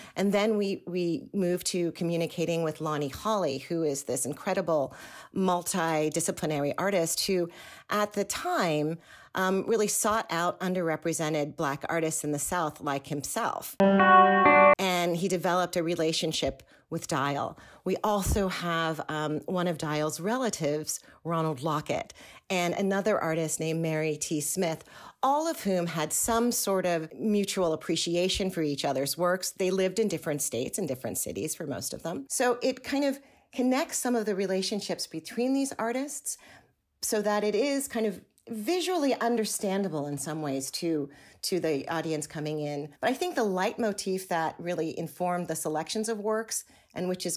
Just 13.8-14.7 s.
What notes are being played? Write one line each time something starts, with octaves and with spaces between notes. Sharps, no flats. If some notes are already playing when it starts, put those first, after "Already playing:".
Already playing: G3
F#4
D4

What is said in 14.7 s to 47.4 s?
And he developed a relationship with Dial. We also have um, one of Dial's relatives, Ronald Lockett, and another artist named Mary T. Smith, all of whom had some sort of mutual appreciation for each other's works. They lived in different states and different cities for most of them. So it kind of connects some of the relationships between these artists so that it is kind of visually understandable in some ways to to the audience coming in. But I think the leitmotif that really informed the selections of works and which is